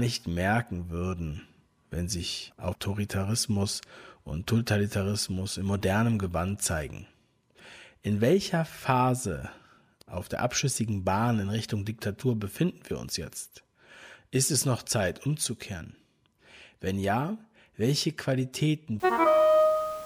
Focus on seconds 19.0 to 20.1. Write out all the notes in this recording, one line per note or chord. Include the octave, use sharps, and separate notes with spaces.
F#4
A#3
E4
D#5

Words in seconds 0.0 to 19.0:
nicht merken würden, wenn sich Autoritarismus und Totalitarismus in modernem Gewand zeigen. In welcher Phase auf der abschüssigen Bahn in Richtung Diktatur befinden wir uns jetzt? Ist es noch Zeit umzukehren? Wenn ja, welche Qualitäten